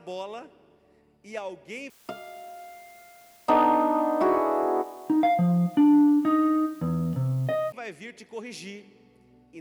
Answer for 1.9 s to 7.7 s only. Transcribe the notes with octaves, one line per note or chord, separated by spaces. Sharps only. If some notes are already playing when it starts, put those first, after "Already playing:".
F5
B3 D4 D#4 A4
E4 F#4 G#4
D#4
F5
F3
D4
D#4
E2
C3
D#5